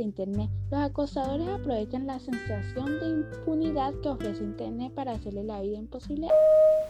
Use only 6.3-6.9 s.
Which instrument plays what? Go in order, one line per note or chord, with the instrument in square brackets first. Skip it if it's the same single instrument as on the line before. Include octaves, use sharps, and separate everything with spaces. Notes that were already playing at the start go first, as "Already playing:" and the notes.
Already playing: [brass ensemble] D#5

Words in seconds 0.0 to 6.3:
Internet. Los acosadores aprovechan la sensación de impunidad que ofrece Internet para hacerle la vida imposible